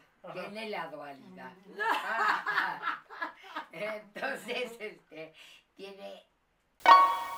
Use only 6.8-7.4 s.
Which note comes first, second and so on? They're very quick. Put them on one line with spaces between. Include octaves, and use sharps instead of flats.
F#5 A#5 C#6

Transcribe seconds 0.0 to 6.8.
Tiene la dualidad. Entonces, este, tiene,